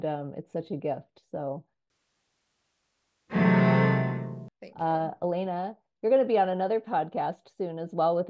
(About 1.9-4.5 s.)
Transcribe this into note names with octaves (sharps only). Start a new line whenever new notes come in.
C3 D#3 E3 F#3 G#3 A3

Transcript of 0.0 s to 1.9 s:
um, it's such a gift. So,